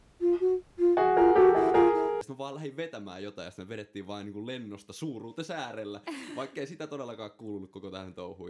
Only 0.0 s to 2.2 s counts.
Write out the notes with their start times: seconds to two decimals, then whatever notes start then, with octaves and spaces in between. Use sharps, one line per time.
0.20 F4
0.40 F#4
0.78 F4
0.97 F#4 G#4
1.16 F4 G#4 A#4
1.36 F#4 G4 A4
1.55 E4 F#4 G#4
1.74 F4 G#4 A#4
1.93 E4